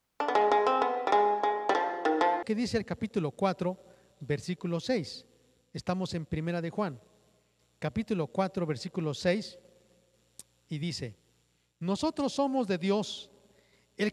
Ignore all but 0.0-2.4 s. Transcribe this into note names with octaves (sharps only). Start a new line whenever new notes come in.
D4
B3
G#3
G#3
C4
B3
G3
G#3
G#3
G3
F3
D#3
F3